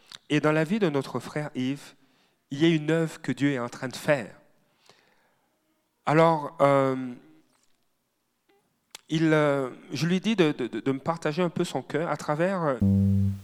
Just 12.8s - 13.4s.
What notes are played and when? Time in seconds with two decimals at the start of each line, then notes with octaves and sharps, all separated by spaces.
12.82 G2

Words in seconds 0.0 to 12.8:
Et dans la vie de notre frère Yves, il y a une œuvre que Dieu est en train de faire. Alors, euh, il, euh, je lui dis de, de, me partager un peu son cœur à travers